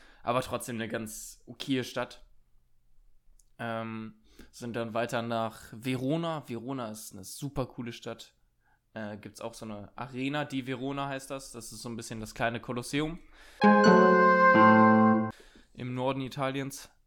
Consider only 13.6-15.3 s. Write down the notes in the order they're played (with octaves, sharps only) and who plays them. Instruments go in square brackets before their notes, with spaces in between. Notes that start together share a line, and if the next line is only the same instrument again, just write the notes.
[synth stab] G#3 G#5 [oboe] C5
[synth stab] F#3 A3 F#6
[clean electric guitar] A2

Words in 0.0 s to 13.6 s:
aber trotzdem eine ganz okaye Stadt. Ähm, sind dann weiter nach Verona. Verona ist eine super coole Stadt. Äh, Gibt es auch so eine Arena di Verona heißt das. Das ist so ein bisschen das kleine Kolosseum